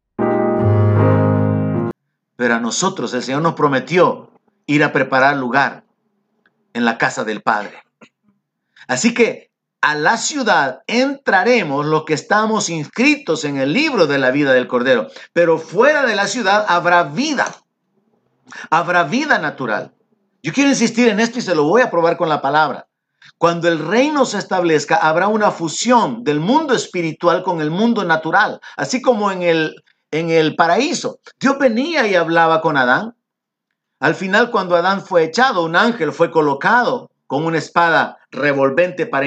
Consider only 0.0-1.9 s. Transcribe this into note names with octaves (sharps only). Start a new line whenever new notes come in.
A#2 G#3 D#4 G4
G#2
D#3 G#3 C4
A#2